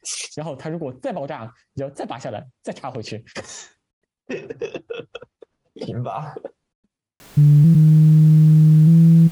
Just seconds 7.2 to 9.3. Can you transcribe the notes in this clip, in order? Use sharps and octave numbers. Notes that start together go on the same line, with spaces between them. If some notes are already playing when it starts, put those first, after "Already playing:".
D3
E3
D#3
E3